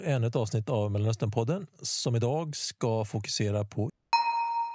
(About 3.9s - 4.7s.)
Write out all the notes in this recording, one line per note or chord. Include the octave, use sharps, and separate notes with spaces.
A#5